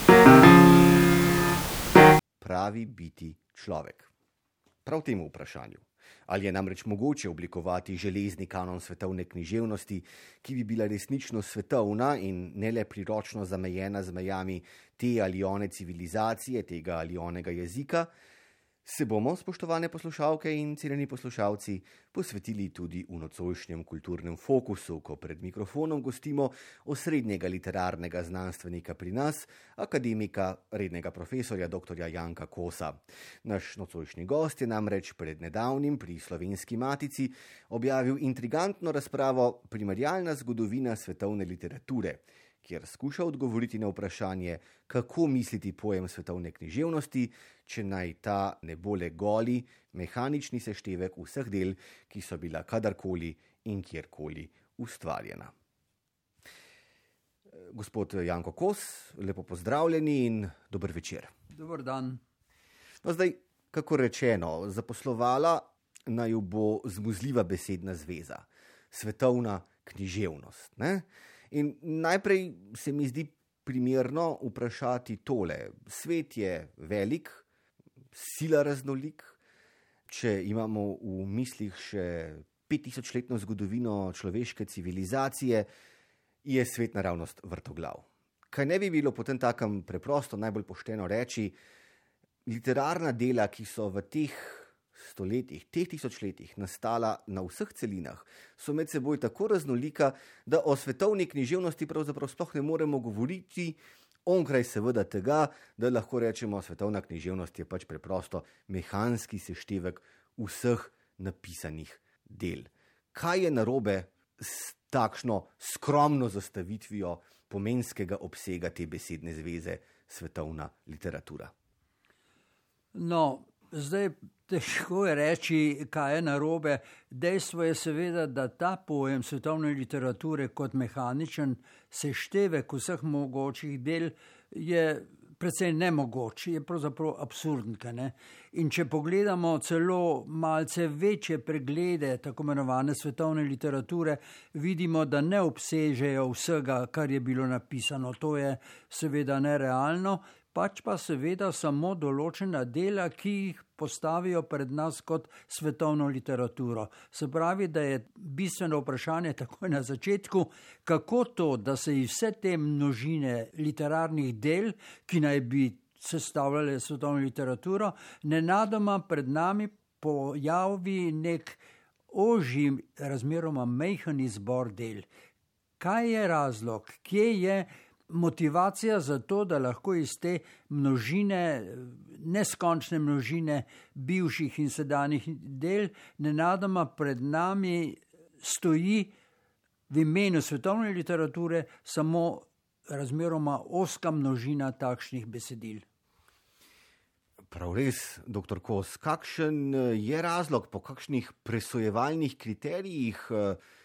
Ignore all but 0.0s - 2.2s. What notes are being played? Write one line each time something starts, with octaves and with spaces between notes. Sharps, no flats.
F#3 A#3
C3 D#3
C#3 F3
D#3 F#3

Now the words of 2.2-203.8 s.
pravi biti človek. Prav temu vprašanju. Ali je namreč mogoče oblikovati železni kanon svetovne književnosti, ki bi bila resnično svetovna in ne le priročno zamejena z mejami te ali one civilizacije, tega ali onega jezika, Se bomo, spoštovane poslušalke in cenjeni poslušalci, posvetili tudi v nocojšnjem kulturnem fokusu, ko pred mikrofonom gostimo osrednjega literarnega znanstvenika pri nas, akademika, rednega profesorja dr. Janka Kosa. Naš nocojšnji gost je namreč pred nedavnim pri slovenski matici objavil intrigantno razpravo Primerjalna zgodovina svetovne literature kjer skuša odgovoriti na vprašanje, kako misliti pojem svetovne književnosti, če naj ta ne bo le goli, mehanični seštevek vseh del, ki so bila kadarkoli in kjerkoli ustvarjena. Gospod Janko Kos, lepo pozdravljeni in dober večer. Dobar dan. No, zdaj, kako rečeno, zaposlovala naj bo zmuzljiva besedna zveza, svetovna književnost. Ne? In najprej se mi zdi primerno vprašati tole. Svet je velik, sila raznolik. Če imamo v mislih še 5000-letno zgodovino človeške civilizacije, je svet naravnost vrtoglav. Kaj ne bi bilo potem takem preprosto, najbolj pošteno reči, literarna dela, ki so v teh stoletjih, teh tisočletjih nastala na vseh celinah, so med seboj tako raznolika, da o svetovni književnosti pravzaprav sploh ne moremo govoriti. Onkraj seveda tega, da lahko rečemo, svetovna književnost je pač preprosto mehanski seštevek vseh napisanih del. Kaj je narobe s takšno skromno zastavitvijo pomenskega obsega te besedne zveze svetovna literatura? No, zdaj Težko je reči, kaj je narobe. Dejstvo je seveda, da ta pojem svetovne literature kot mehaničen seštevek vseh mogočih del je precej nemogoč, je pravzaprav absurdn. In če pogledamo celo malce večje preglede tako imenovane svetovne literature, vidimo, da ne obsežejo vsega, kar je bilo napisano. To je seveda nerealno pač pa seveda samo določena dela, ki jih postavijo pred nas kot svetovno literaturo. Se pravi, da je bistveno vprašanje takoj na začetku, kako to, da se iz vse te množine literarnih del, ki naj bi sestavljale svetovno literaturo, nenadoma pred nami pojavi nek ožji, razmeroma mehen izbor del. Kaj je razlog, kje je motivacija za to, da lahko iz te množine neskončne množine bivših in sedanjih del, nenadoma pred nami stoji v imenu svetovne literature samo razmeroma oska množina takšnih besedil. Prav res, doktor Kos, kakšen je razlog, po kakšnih presojevalnih kriterijih eh,